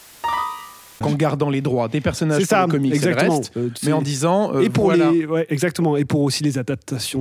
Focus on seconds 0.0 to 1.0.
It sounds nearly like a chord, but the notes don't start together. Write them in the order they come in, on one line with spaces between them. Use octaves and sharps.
A#5 D6 B5 D#6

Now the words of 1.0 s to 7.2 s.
Donc en gardant les droits des personnages pour les comics exactement. reste, euh, mais en disant euh, et pour les exactement et pour aussi les adaptations